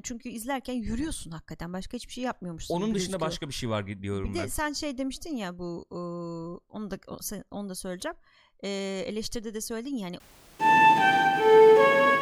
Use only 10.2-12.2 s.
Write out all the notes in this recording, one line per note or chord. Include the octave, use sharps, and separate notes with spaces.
A5
G5
A4
C#5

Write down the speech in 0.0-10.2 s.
çünkü izlerken yürüyorsun hakikaten. Başka hiçbir şey yapmıyormuşsun. Onun dışında başka bir şey var diyorum Bir ben. de sen şey demiştin ya bu onu da onu da söyleyeceğim. E, eleştiride de söyledin ya, yani